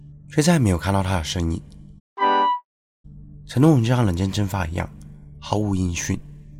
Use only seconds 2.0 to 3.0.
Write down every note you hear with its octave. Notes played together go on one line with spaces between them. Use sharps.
G#3 B3 D4 G4 B5